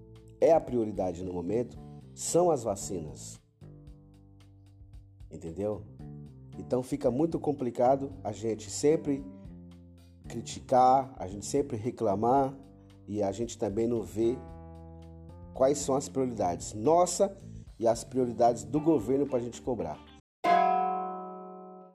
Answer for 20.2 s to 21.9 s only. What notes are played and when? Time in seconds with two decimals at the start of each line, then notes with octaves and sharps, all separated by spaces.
20.44 F#3 G#3 E4 G#4 F5 F#5